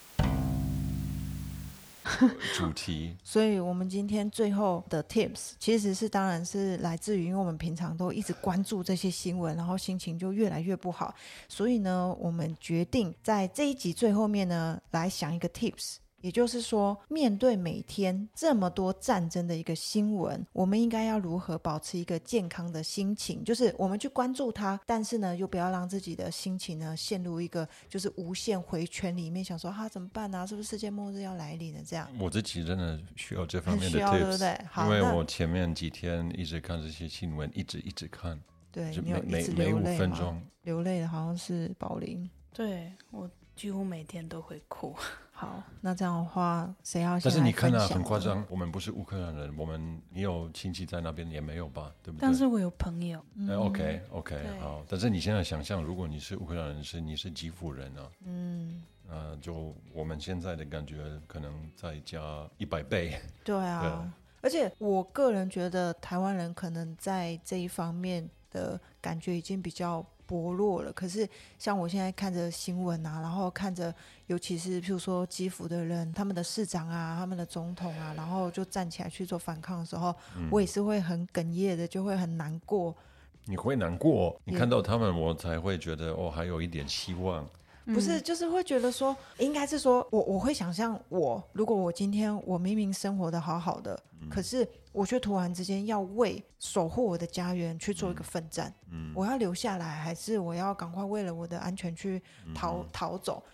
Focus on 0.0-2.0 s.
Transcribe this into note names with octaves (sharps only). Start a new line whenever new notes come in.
G1 C2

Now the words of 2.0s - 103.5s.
主题。所以，我们今天最后的 tips 其实是，当然是来自于，因为我们平常都一直关注这些新闻，然后心情就越来越不好。所以呢，我们决定在这一集最后面呢，来想一个 tips。也就是说，面对每天这么多战争的一个新闻，我们应该要如何保持一个健康的心情？就是我们去关注它，但是呢，又不要让自己的心情呢陷入一个就是无限回圈里面，想说哈、怎么办啊？是不是世界末日要来临了？这样。我自己真的需要这方面的很需要 tips，对不对好因为我前面几天一直看这些新闻，一直一直看，对你有每每一直每五流泪分钟。流泪的好像是宝林。对我几乎每天都会哭。好，那这样的话，谁要先但是你看啊。很夸张。我们不是乌克兰人，我们你有亲戚在那边也没有吧？对不对？但是我有朋友，哎 OK OK 好，但是你现在想象，如果你是乌克兰人，是你是基辅人啊，嗯，呃，就我们现在的感觉可能再加一百倍。对啊。对啊而且我个人觉得，台湾人可能在这一方面的感觉已经比较薄弱了。可是像我现在看着新闻啊，然后看着，尤其是譬如说基辅的人，他们的市长啊，他们的总统啊，然后就站起来去做反抗的时候，嗯我也是会很哽咽的，就会很难过。你会难过，你看到他们，我才会觉得哦，还有一点希望。不是，就是会觉得说，应该是说我我会想象我，如果我今天我明明生活的好好的，可是我却突然之间要为守护我的家园去做一个奋战，嗯我要留下来，还是我要赶快为了我的安全去逃、逃走？